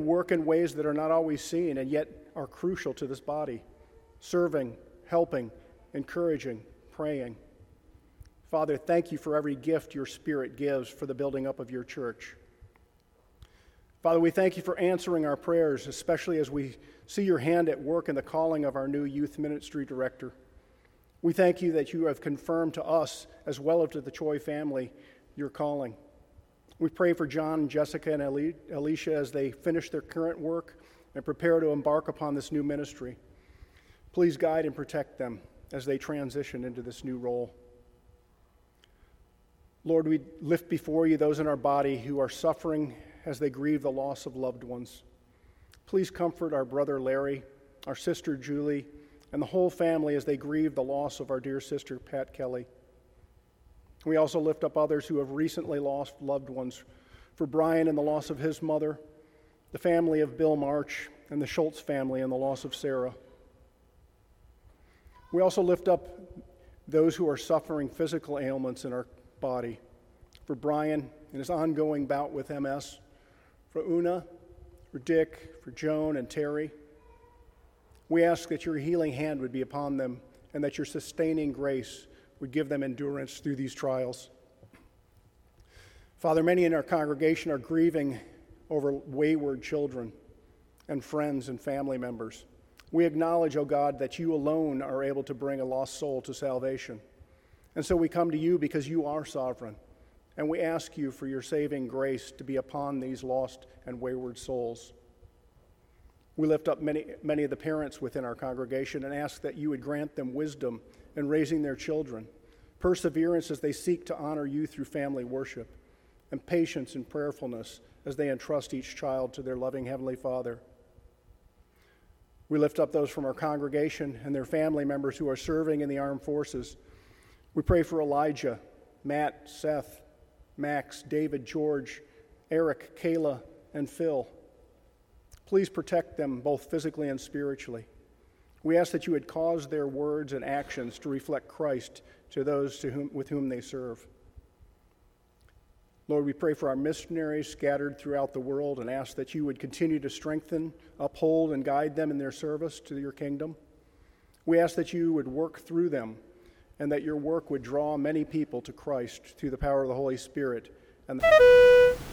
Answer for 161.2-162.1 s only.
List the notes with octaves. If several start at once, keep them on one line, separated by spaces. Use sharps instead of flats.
E5
D#5
B4